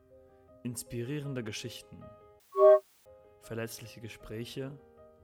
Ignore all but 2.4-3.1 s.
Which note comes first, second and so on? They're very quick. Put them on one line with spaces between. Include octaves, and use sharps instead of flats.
C#6 G4 D#5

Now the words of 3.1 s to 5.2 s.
verletzliche Gespräche,